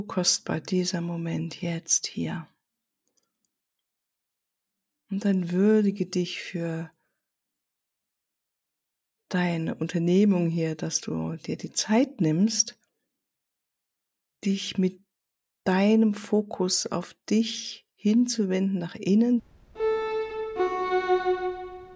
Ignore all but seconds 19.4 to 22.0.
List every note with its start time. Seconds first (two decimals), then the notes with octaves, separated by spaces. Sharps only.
19.77 A4
20.57 F#4